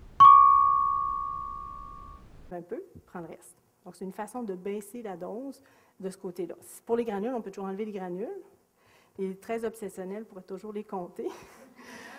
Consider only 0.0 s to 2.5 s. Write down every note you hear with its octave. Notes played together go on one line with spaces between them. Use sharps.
C#6 D6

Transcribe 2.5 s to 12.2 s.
un peu, il prend le reste. Donc, c'est une façon de baisser la dose de ce côté-là. Pour les granules, on peut toujours enlever les granules. Les très obsessionnels pourraient toujours les compter.